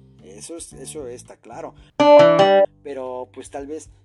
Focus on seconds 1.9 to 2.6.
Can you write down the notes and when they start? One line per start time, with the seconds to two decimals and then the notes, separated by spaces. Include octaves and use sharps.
2.00 D4
2.19 E3
2.39 G3